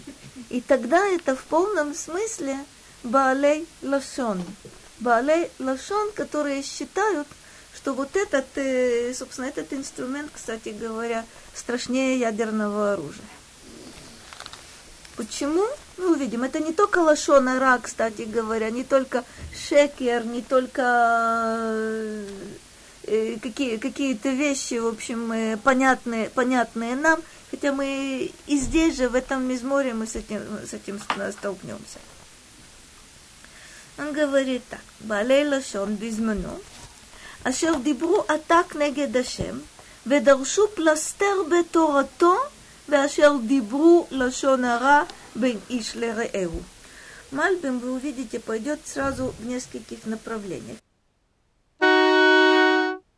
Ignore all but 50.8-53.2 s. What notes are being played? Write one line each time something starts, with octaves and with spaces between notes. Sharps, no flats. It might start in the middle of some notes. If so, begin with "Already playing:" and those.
D#4 F#4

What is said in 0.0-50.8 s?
И тогда это в полном смысле Баалей Лашон. Баалей Лашон, которые считают, что вот этот, э, собственно, этот инструмент, кстати говоря, страшнее ядерного оружия. Почему? Мы увидим. Это не только лошона ра, кстати говоря, не только шекер, не только э, какие, какие-то вещи, в общем, э, понятные, понятные нам, хотя мы и здесь же, в этом мизморе, мы с этим, с этим столкнемся. Он говорит так, בעלי לשון בזמנו, אשר דיברו עתק נגד השם, ודרשו פלסתר בתורתו ואשר דיברו לשון הרע бен ишлереу. Мальбим, вы увидите, пойдет сразу в нескольких направлениях.